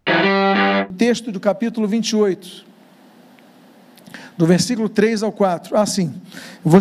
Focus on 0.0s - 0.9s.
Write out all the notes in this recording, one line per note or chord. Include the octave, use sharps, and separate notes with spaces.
E3 F#3
G3
G2